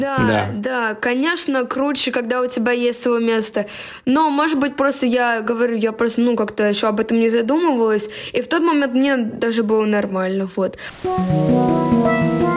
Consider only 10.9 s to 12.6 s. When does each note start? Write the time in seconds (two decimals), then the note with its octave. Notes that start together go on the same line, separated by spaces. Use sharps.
11.04 F#4
11.18 F#3
11.30 D#3
11.49 B3
11.68 E4
11.92 A#3
12.05 E5
12.21 E3
12.40 F4